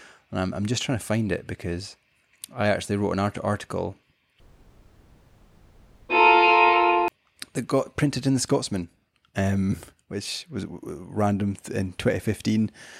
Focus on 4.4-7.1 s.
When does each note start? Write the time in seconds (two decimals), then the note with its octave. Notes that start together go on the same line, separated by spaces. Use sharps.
6.10 F4 A4 A#4 D#7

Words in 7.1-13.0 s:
that got printed in the Scotsman, um, which was random in 2015.